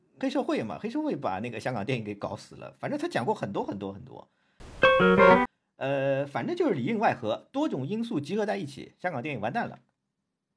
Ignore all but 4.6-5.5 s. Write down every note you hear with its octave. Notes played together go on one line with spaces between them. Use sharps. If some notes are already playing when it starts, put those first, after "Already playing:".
C5 C#6
F#3 A#4
F#3 G3 A#4 C5 C#5
B3 G4